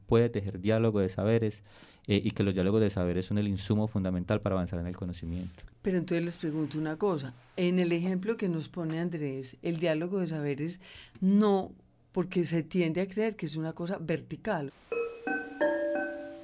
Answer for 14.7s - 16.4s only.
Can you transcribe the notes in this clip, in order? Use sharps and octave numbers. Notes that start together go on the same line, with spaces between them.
A#4
C#4
E4 D5
C#4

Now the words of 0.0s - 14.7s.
puede tejer diálogo de saberes eh, y que los diálogos de saberes son el insumo fundamental para avanzar en el conocimiento. Pero entonces les pregunto una cosa. En el ejemplo que nos pone Andrés, el diálogo de saberes no porque se tiende a creer que es una cosa vertical,